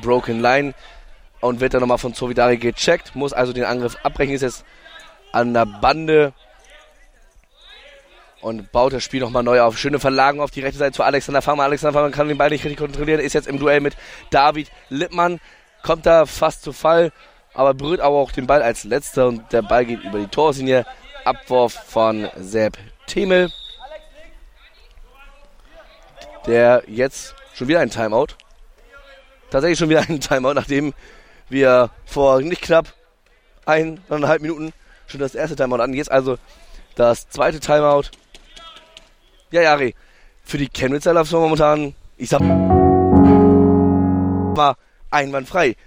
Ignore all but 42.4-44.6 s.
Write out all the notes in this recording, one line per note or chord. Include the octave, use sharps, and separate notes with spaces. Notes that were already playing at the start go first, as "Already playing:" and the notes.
Already playing: F#1 F#2 E3
E5
F#1 F#2 E3 F#4
F#1 F#2 C#3 G#3
G#4